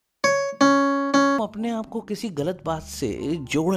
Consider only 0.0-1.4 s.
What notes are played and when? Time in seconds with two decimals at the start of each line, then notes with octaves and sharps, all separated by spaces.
0.24 C#5
0.61 C#4
1.14 C#4